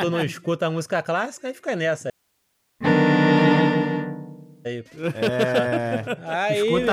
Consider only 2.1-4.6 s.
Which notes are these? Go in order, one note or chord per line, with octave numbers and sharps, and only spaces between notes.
D3 D#3 F#3 B3 D4 A#4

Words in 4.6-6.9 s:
aí. É. Aí, Escuta